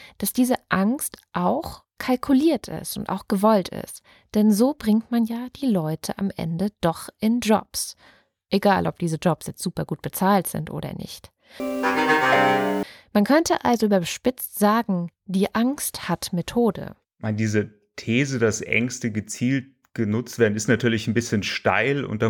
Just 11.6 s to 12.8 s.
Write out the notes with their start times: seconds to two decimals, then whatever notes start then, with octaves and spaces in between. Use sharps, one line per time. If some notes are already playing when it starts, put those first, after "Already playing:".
Already playing: C4 G4 D5
11.83 G2
11.95 D#3
12.07 D#3
12.20 C3
12.32 G3 D4 G#4 D5 F5